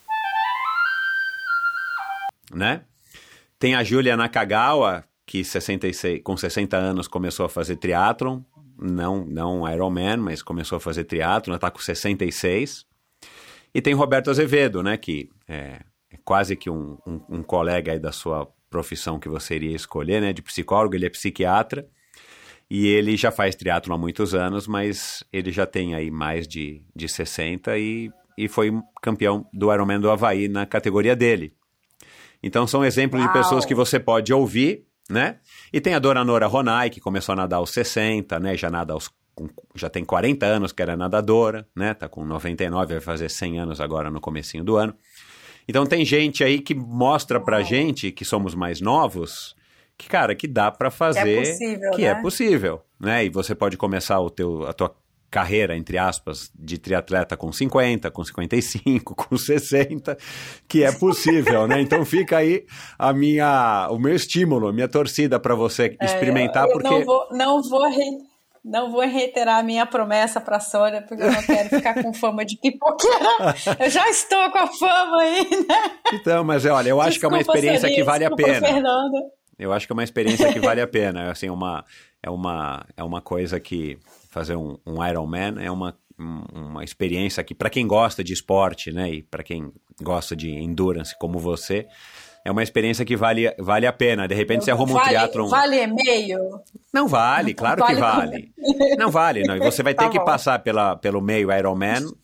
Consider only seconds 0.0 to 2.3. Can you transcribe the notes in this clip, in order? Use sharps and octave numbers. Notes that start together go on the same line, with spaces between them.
A5
G5
A5
B5
C6
E6
F6
G6
G6
F6
F6
F6
G6
F6
G5
G5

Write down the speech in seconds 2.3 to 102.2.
né? Tem a Julia Nakagawa, que 66, com 60 anos começou a fazer triatlon. não, não Ironman, mas começou a fazer triatlo, está com 66. E tem Roberto Azevedo, né, que é, é quase que um, um, um, colega aí da sua profissão que você iria escolher, né, de psicólogo, ele é psiquiatra, e ele já faz triatlo há muitos anos, mas ele já tem aí mais de, de 60 e, e foi campeão do Ironman do Havaí na categoria dele. Então são exemplos Uau. de pessoas que você pode ouvir, né? E tem a Dona Nora Ronai, que começou a nadar aos 60, né? Já nada aos já tem 40 anos que era nadadora, né? Tá com 99, vai fazer 100 anos agora no comecinho do ano. Então tem gente aí que mostra pra gente que somos mais novos, que cara, que dá para fazer, que é possível, que é né? é possível, né? E você pode começar o teu a tua carreira, entre aspas, de triatleta com 50, com 55, com 60, que é possível, né? Então fica aí a minha, o meu estímulo, a minha torcida para você é, experimentar, eu, eu porque... Não vou, não vou, re, não vou reiterar a minha promessa para a Sônia, porque eu não quero ficar com fama de pipoqueira. Eu já estou com a fama aí, né? Então, mas olha, eu acho desculpa, que é uma experiência que vale a pena. Fernanda. Eu acho que é uma experiência que vale a pena. Assim, uma, é, uma, é uma coisa que fazer um, um Ironman é uma, uma experiência que, para quem gosta de esporte, né, e para quem gosta de endurance como você, é uma experiência que vale, vale a pena. De repente você arruma vale, um triatlon. Vale meio? Não vale, claro vale que vale. Como... Não vale, não. E você vai ter tá que passar pela, pelo meio Ironman